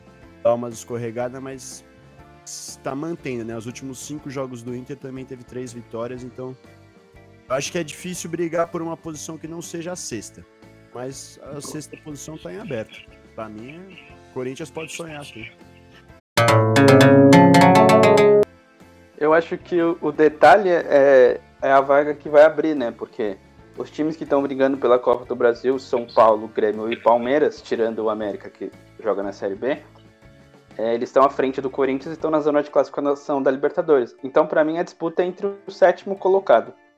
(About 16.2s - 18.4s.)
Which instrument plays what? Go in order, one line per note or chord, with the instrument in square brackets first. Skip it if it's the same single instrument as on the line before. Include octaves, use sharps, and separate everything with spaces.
[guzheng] A#2
A2
C#3
C3
C#3
F3
F3
F#3
A3
A3
G#3
G#3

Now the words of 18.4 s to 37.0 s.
Eu acho que o, o detalhe é, é a vaga que vai abrir, né? Porque os times que estão brigando pela Copa do Brasil, São Paulo, Grêmio e Palmeiras, tirando o América que joga na Série B, é, eles estão à frente do Corinthians e estão na zona de classificação da Libertadores. Então, para mim, a disputa é entre o sétimo colocado.